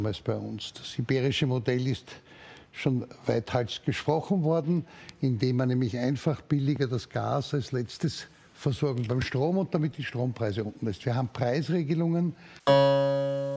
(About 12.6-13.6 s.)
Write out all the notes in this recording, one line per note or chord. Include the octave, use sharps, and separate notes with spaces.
C#3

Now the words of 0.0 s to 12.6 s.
als bei uns. Das iberische Modell ist schon weithals gesprochen worden, indem man nämlich einfach billiger das Gas als letztes versorgen beim Strom und damit die Strompreise unten lässt. Wir haben Preisregelungen,